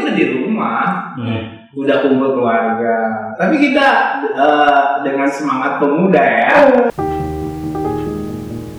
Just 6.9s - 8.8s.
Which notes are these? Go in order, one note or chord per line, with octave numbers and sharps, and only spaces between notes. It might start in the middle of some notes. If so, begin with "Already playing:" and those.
D#2 G4
D#2
D#2
D#2
G4
A#2 G#4
G#3
A#2
A#2